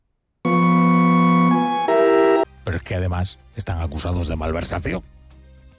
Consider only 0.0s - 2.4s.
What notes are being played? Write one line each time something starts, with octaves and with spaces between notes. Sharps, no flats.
F3 B3 C#6
G#5
E4 G4 A#4 E5 A#5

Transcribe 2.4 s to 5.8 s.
pero es que además están acusados de malversación.